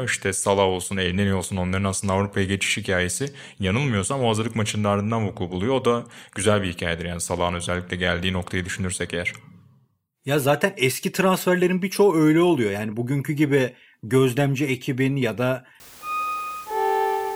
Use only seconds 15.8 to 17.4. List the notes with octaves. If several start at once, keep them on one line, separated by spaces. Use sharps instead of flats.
D#6
G4 A4